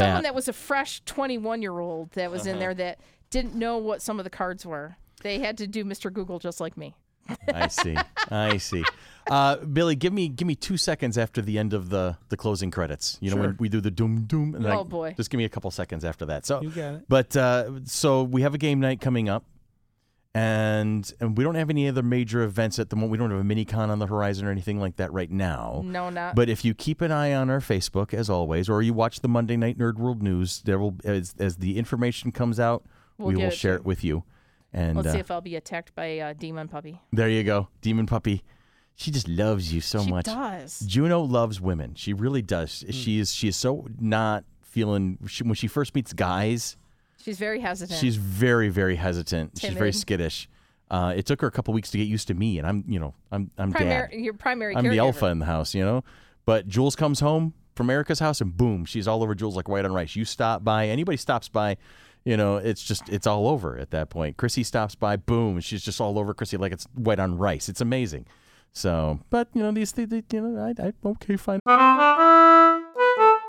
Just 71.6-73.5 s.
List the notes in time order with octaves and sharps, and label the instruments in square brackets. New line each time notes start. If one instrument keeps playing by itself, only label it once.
[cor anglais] B3
C4
D4
E4
B4
A4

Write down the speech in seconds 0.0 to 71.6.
there was someone that was a fresh 21 year old that was in Uh-huh. there that didn't know what some of the cards were. They had to do Mr. Google just like me. I see. I see. Uh, Billy, give me give me two seconds after the end of the the closing credits. You know when we do the doom doom. And then Oh, I- boy. Just give me a couple seconds after that. So You got it. But uh, so we have a game night coming up, and and we don't have any other major events at the moment. We don't have a mini con on the horizon or anything like that right now. No, not. But if you keep an eye on our Facebook as always, or you watch the Monday Night Nerd World News, there will as, as the information comes out, We'll we will it share to it with you. And Let's uh, see if I'll be attacked by a demon puppy. there you go, Demon Puppy. She just loves you so much. she much. does. Juno loves women. She really does. Hmm. She is. She is so not feeling. She, when she first meets guys, She's very hesitant. she's very, very hesitant. She's very skittish. Uh, it took her a couple weeks to get used to me, and I'm, you know, I'm, I'm primary. dad. Your primary. I'm the alpha in the house, you know. But Jules comes home from Erica's house, and boom, she's all over Jules like white on rice. You stop by, anybody stops by, you know, it's just it's all over at that point. Chrissy stops by, boom, she's just all over Chrissy like it's white on rice. It's amazing. So, but you know these, things, you know, I, I okay, fine.